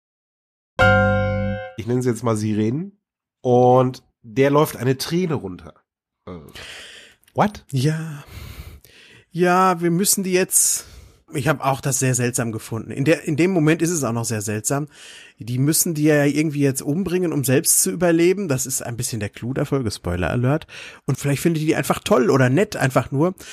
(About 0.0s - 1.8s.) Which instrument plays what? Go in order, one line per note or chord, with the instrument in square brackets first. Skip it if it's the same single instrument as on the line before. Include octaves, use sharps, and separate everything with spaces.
[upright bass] G1 G3 [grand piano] C5 F#5 F6